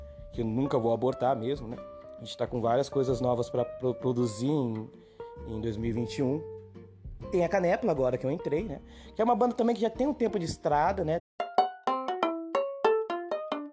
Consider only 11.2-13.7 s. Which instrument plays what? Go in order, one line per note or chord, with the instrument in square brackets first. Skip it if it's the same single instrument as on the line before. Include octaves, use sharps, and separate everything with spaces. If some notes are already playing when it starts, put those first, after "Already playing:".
[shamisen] F5
F#5
C4
F#4
E4
C#5
A4
F4
D#5
D4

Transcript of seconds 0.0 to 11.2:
que eu nunca vou abortar mesmo, né? A gente está com várias coisas novas para produzir em, em 2021. Tem a Canepla agora que eu entrei, né? Que é uma banda também que já tem um tempo de estrada, né?